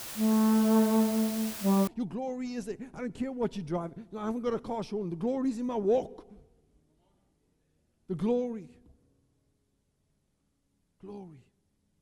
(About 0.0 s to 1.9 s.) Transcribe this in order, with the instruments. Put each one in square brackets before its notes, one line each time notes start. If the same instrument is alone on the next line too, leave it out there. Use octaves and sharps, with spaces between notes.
[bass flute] A3
G3